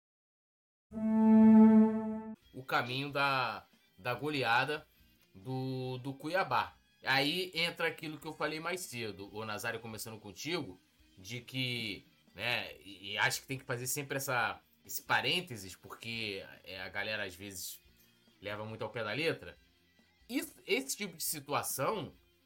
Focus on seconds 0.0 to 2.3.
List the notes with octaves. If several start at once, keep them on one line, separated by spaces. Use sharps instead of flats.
A3